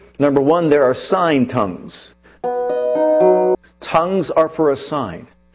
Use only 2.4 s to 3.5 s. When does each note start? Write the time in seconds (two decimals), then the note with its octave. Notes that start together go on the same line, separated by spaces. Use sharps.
2.44 B3
2.69 D#5
2.95 D#4
3.20 F#3